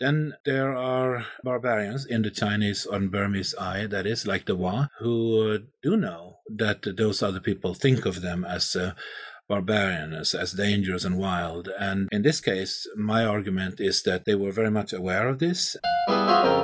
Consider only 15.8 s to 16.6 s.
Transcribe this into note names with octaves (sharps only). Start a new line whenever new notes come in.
F5 F#5
G3 B3 E4 G#4 A4 B4
C#4 F4 F#4 G#4 C5 E5
F2 C#3 A#4 G5